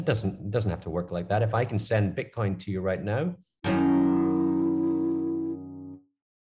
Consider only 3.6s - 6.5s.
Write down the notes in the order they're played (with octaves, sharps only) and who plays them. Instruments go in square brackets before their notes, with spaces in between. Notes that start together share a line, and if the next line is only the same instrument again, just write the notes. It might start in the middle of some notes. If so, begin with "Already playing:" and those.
[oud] F#2 D#3 C#4 [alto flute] E4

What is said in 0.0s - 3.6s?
doesn't, doesn't have to work like that. If I can send Bitcoin to you right now,